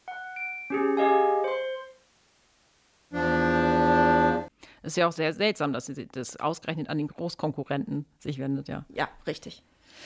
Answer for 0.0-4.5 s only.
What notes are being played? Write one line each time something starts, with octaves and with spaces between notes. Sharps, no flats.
F#5
D7
C#4 G4 G#4
G4 G#4 D#5 F5 G#5
C5 C6
E2 F3 D4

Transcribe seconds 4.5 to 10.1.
Ist ja auch sehr seltsam, dass sie das ausgerechnet an den Großkonkurrenten sich wendet, ja. Ja, richtig.